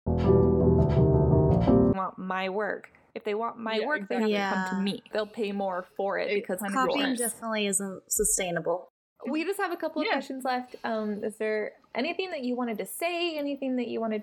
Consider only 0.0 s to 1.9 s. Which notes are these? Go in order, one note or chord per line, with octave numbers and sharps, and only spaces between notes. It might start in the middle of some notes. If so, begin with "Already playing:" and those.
E1
E2 B2 G3
E1
E2 B2 G3
D2
C3 D#3
D2
C3 D#3
A#1
A#2 G3 C4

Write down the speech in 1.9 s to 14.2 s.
want my work. If they want my yeah, work, they have yeah. to come to me. They'll pay more for it, because copying definitely isn't sustainable. We just have a couple of yeah. questions left. Um, is there anything that you wanted to say? Anything that you wanted